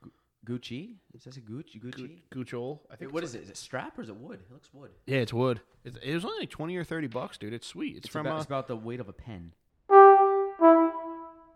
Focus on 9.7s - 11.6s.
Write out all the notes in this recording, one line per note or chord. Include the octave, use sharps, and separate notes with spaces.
G4
E4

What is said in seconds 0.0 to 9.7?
Gucci. Is that a Gucci? Gucci. Gucciol. I think. What it's is it? Is it strap or is it wood? It looks wood. Yeah, it's wood. It's, it was only like twenty or thirty bucks, dude. It's sweet. It's, It's, from about, uh, it's about the weight of a pen.